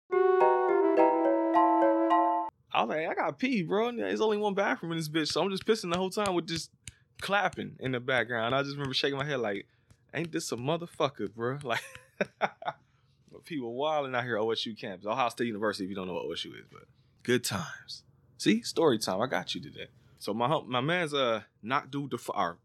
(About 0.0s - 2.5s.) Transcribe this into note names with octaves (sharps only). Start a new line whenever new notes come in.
F#4 G4
B4 D#5 G5 A#5
F4 G4
E4
E4 B4 D#5 G5 A#5
E4
C#5
F5 A5 C6
C#5
F5 A5 C6